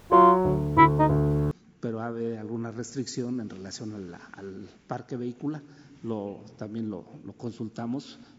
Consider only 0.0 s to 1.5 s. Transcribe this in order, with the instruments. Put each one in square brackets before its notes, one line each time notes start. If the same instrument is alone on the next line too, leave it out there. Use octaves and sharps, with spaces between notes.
[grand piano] F#3 [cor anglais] F4
[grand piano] D2
[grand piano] D2 [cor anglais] E4
[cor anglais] D#4
[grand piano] D2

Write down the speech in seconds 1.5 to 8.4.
Pero haber alguna restricción en relación al parque vehicular, lo, también lo, lo consultamos